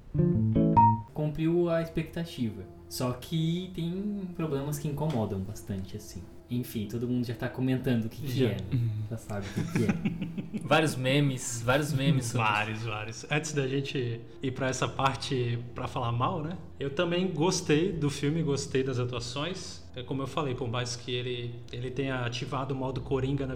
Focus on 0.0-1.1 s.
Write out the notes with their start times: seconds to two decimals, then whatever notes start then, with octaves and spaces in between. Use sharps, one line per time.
0.14 D3 F3
0.35 A2
0.56 E3 A3 C#4
0.76 A2 A#5